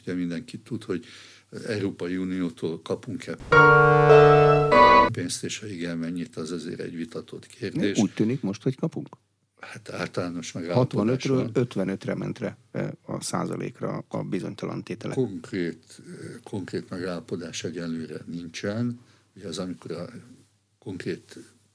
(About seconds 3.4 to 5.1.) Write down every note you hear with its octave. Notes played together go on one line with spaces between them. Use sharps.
D3 A#4 C#6 F6
A4 D#5 E5
C2 B3 B4 C#5 D5